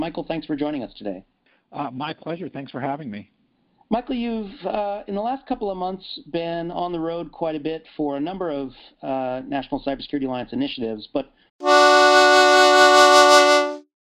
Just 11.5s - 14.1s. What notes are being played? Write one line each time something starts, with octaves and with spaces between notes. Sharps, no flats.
D4 F#4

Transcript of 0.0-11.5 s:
Michael, thanks for joining us today. Uh, my pleasure. Thanks for having me. Michael, you've uh, in the last couple of months been on the road quite a bit for a number of uh, National Cybersecurity Alliance initiatives, but